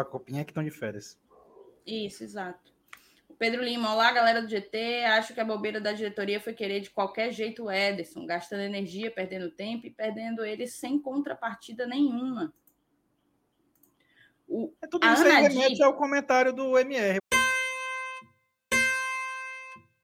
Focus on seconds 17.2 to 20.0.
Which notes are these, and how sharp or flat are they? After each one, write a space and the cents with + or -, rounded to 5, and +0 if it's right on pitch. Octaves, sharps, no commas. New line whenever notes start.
C5 -15
C5 -5